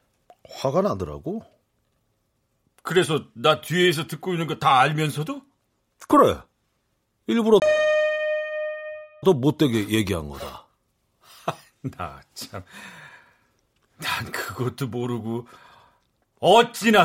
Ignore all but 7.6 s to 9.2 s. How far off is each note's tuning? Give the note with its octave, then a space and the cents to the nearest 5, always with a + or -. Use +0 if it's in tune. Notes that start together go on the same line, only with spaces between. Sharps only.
D#5 -35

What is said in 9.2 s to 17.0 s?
더 못되게 얘기한 거다. 나 참. 난 그것도 모르고 어찌나